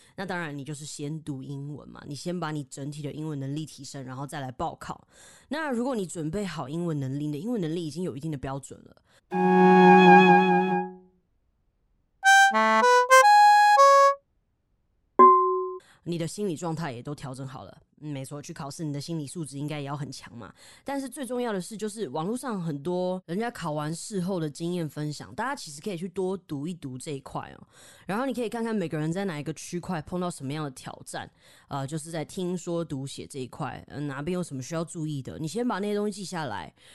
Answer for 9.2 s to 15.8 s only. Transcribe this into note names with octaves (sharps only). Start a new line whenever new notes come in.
F#3 G#5
G5
A3
B4
C5
G#5
C#5
F#4